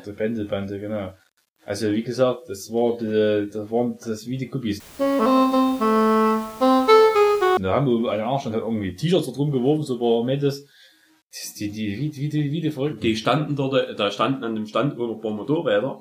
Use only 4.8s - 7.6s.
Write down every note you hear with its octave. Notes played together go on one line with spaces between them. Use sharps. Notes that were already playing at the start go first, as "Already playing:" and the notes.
C#4
A3
C4
C4
A3
C4
A4
G#4
F#4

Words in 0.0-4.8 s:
Der Pendelbande, genau. Also wie gesagt, das war die, das waren das wie die Guppies.